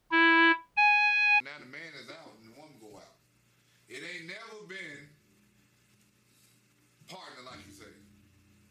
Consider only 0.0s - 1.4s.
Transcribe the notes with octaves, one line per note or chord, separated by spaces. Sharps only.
E4
G#5